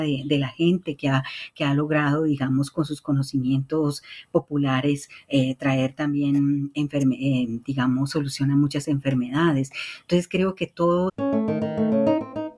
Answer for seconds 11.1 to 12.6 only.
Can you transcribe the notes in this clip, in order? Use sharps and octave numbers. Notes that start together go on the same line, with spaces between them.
C#4
A3
D#3
D#3
A3
C#3
D#4
C4
D#4